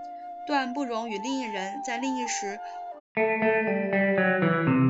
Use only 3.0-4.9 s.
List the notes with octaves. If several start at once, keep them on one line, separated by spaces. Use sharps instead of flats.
A3
A3
G3
G3
F#3
E3
C3